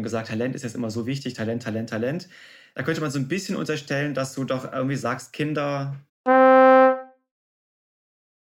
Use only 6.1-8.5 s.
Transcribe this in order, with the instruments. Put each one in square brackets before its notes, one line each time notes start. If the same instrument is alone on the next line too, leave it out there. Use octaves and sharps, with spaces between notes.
[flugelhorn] C4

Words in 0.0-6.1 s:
gesagt, Talent ist jetzt immer so wichtig, Talent, Talent, Talent. Da könnte man so ein bisschen unterstellen, dass du doch irgendwie sagst, Kinder